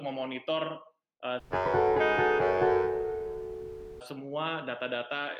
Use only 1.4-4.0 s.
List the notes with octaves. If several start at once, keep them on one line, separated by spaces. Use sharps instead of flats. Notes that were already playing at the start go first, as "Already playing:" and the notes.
F#2 G#4
B4
F#4 A4
C#3 G#3 D#4 G#4 B4
F#4 A4
F#2 G#4
F#4 A4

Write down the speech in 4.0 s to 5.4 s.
semua data-data